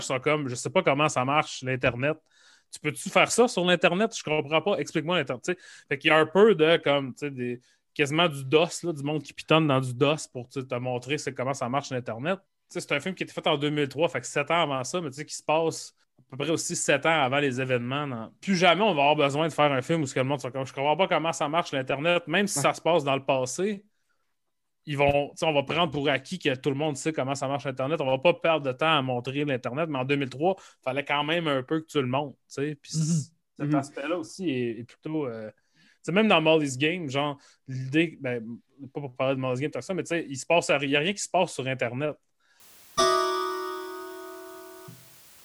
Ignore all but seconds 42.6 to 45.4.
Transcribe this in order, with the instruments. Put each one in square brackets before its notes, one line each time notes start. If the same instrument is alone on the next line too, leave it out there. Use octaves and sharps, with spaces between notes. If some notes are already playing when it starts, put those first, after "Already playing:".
[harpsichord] E4 F#4 D#5 E5 A#5 D6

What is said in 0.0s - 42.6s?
sont comme, je sais pas comment ça marche, l'Internet. Tu peux-tu faire ça sur l'Internet? Je comprends pas. Explique-moi l'Internet. Fait qu'il y a un peu de, comme, des, quasiment du DOS, là, du monde qui pitonne dans du DOS pour te montrer comment ça marche l'Internet. C'est un film qui a été fait en 2003, fait que 7 ans avant ça, mais tu sais, qui se passe à peu près aussi 7 ans avant les événements. dans- Plus jamais on va avoir besoin de faire un film où ce que le monde je comprends pas comment ça marche l'Internet, même si ça se passe dans le passé. Ils vont, on va prendre pour acquis que tout le monde sait comment ça marche l'Internet. On va pas perdre de temps à montrer l'Internet, mais en 2003, il fallait quand même un peu que tu le montres. Puis Mhm. cet Mhm. aspect-là aussi est, est plutôt. euh, même dans Molly's Game, genre, l'idée, ben, pas pour parler de Molly's Game, tout ça, mais tu sais, il se passe, il n'y a rien qui se passe sur Internet.